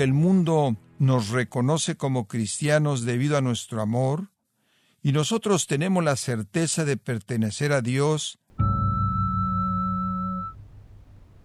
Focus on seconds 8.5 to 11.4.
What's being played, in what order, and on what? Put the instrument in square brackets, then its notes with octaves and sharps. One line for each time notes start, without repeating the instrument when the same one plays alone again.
[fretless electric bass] G1 C2 G#2 [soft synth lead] F#3 [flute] E6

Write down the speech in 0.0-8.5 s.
el mundo nos reconoce como cristianos debido a nuestro amor, y nosotros tenemos la certeza de pertenecer a Dios